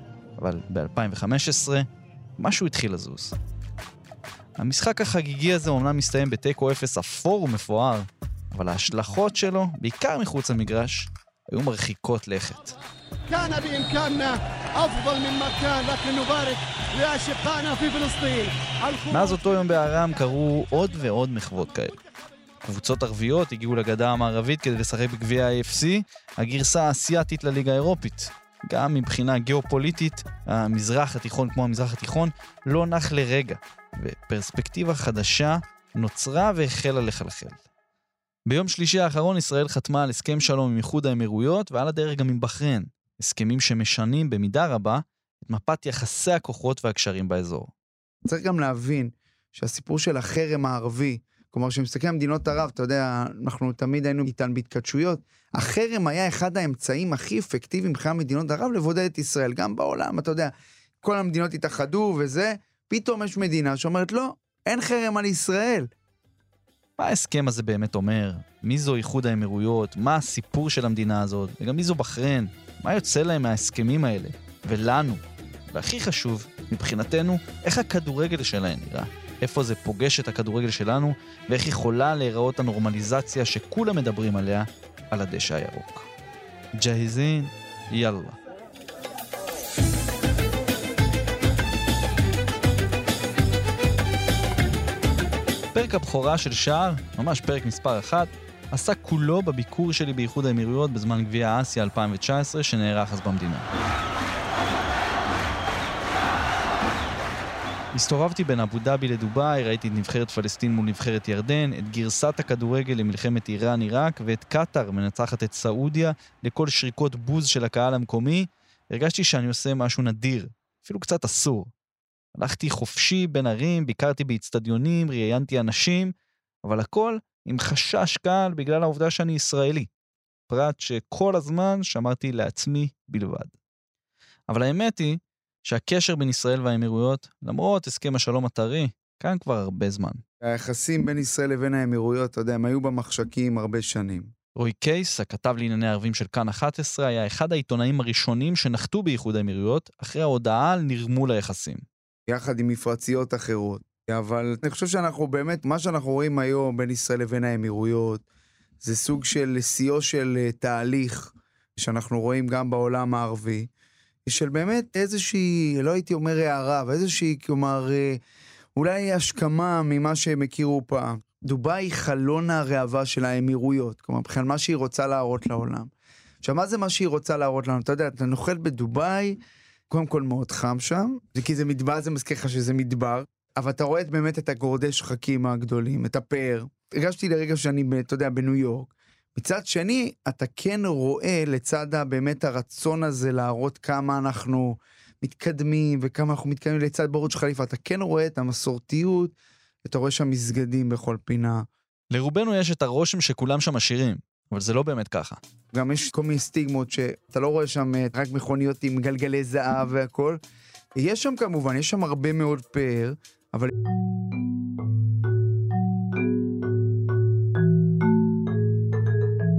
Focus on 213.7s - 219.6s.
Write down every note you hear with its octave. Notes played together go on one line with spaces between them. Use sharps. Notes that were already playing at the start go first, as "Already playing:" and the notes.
Already playing: A2 F#4
F#3
B3
A2
A2 F#4
F#3
F#4
B3 G#4
A2 F#4
A2 F#4
E3 F#4
A3 F#4
A2 G#4
A2 A4
G#4
A4
E3